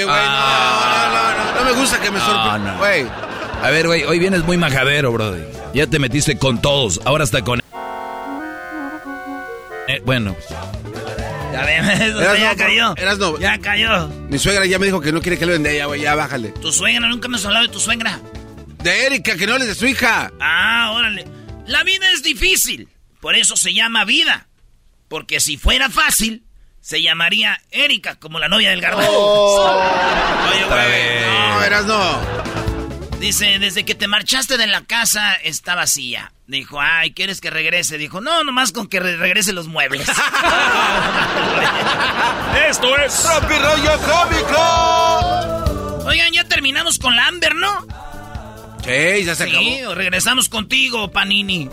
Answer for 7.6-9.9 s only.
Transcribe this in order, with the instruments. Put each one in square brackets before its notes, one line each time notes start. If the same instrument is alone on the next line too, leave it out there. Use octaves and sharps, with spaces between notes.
[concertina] A3 C4 F#4 A#4 F5
[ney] C#4
[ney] D#4 [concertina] F4 C5 D#5 F#5
[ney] D#4
C#4
D#4
[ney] C#4 [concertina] F#4 C5 F#5
[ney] C#4
A#4
[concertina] F4 C5 D#5 F#5 [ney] A4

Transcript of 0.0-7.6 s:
güey, Ah. no, no, no, no, no me gusta que me No, sorprenda. no. Güey, A ver, güey, hoy vienes muy majadero, brody. Ya te metiste con todos, ahora hasta con